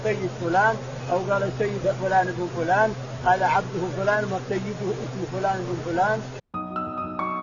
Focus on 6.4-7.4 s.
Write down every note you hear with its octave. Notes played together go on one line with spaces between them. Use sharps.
B1 D#6
F#3
E6
B1
D#6
B1
F#3 C#6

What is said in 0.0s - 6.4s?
سيد فلان أو قال سيد فلان ابن فلان. هذا عبده فلان وسيده اسم فلان ابن فلان